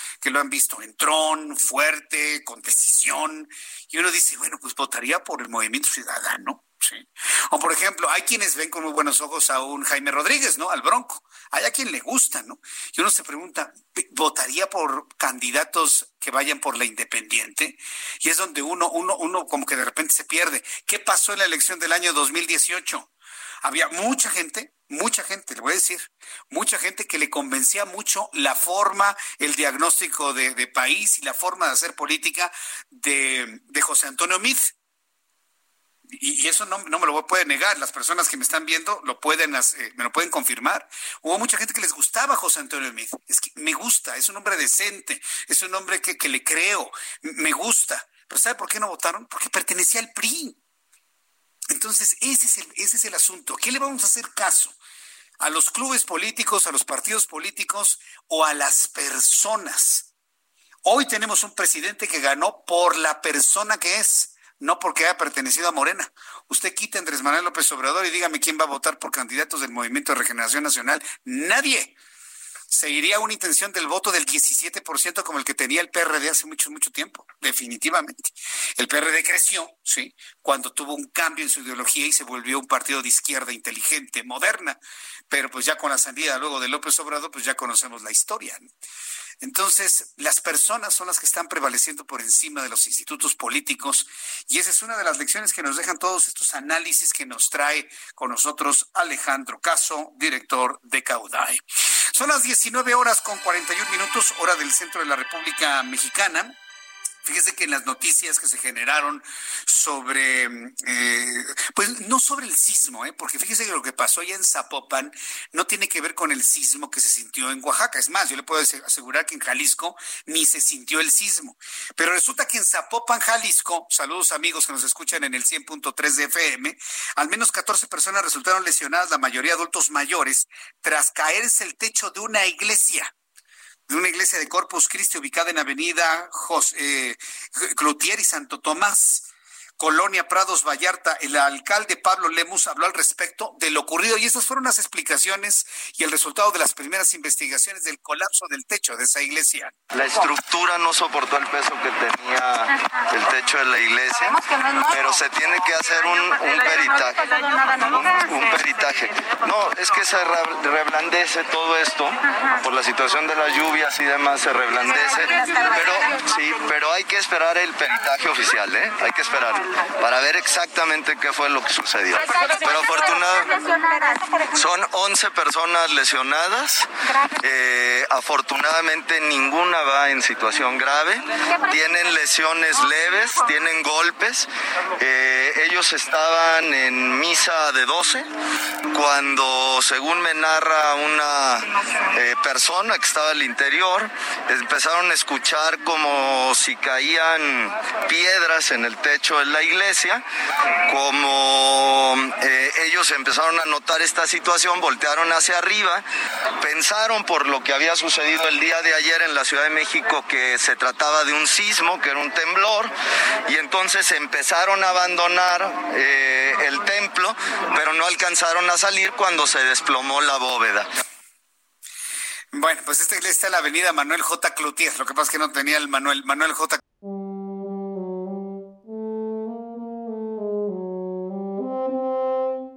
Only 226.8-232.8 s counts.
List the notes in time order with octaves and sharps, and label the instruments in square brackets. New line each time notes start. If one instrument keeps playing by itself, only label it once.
[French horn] G3
G3
F#3
G3
A3
A#3
A#3
A3
G#3
F#3
G3
C4
C4